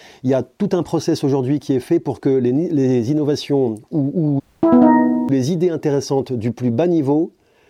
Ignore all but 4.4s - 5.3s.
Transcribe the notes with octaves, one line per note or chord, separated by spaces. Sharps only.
E4
B3
D#4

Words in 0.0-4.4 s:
Il y a tout un process aujourd'hui qui est fait pour que les, innovations ou,